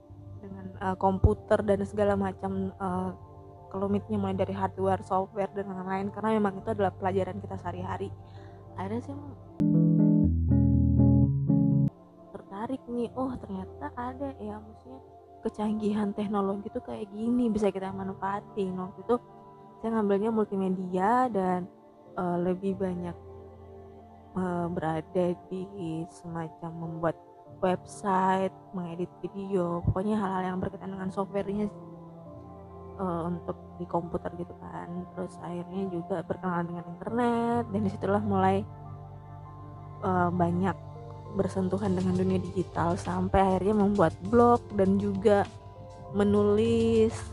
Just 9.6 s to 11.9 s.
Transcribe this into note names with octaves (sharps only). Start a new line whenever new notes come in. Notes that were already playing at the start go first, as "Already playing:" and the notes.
Already playing: E3 G#3 D4
E3
G#3 D4
E2
B2 G#3 C#4
E2
B2 G#3 C#4
C#3
E3 G#3 C#4
C#3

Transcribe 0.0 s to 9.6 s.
Dengan eh, komputer dan segala macam eh, kelumitnya mulai dari hardware software dan lain-lain. Karena memang itu adalah pelajaran kita sehari-hari. Akhirnya saya